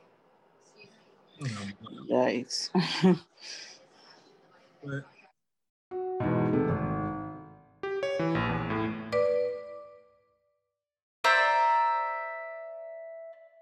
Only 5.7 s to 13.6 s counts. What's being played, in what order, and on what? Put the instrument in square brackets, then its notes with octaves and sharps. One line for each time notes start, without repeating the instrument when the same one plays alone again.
[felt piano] F#4
E2 G#2 B2
C3 A3
G#1
[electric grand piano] G4
C#5
E3
A#1
E2
A2
[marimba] B4 D5 D6
[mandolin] C5 D5 E5 A#5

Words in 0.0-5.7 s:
yeah. Yikes. But